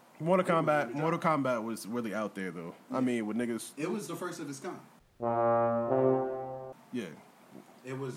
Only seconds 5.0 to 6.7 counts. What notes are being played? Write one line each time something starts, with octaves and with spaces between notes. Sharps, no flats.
A#2
C3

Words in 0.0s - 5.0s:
Mortal I Kombat. Mortal Kombat was really out there though. I mean, with niggas. It was the first of its kind.